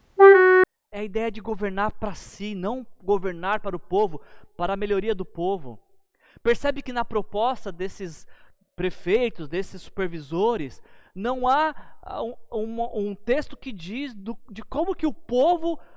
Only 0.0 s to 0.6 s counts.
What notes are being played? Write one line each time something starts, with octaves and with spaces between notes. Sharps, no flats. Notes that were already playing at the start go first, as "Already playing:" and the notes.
G4
F#4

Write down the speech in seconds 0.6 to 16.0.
É a ideia de governar para si, não governar para o povo, para a melhoria do povo. Percebe que na proposta desses prefeitos, desses supervisores, não há um, um, texto que diz do, de como que o povo,